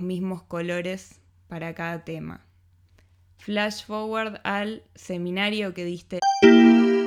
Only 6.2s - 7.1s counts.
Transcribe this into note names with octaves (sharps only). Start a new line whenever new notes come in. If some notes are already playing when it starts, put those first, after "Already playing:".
G5
A#3 E4 G4